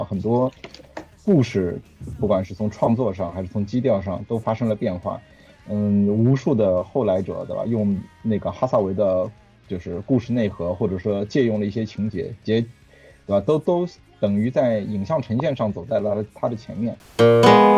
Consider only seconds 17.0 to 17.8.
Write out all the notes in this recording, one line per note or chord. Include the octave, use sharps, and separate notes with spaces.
A#2
G#3 B3